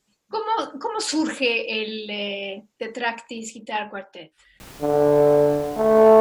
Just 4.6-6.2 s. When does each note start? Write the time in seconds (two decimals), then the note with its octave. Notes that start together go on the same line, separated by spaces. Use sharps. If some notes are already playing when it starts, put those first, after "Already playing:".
4.81 D3
5.77 A3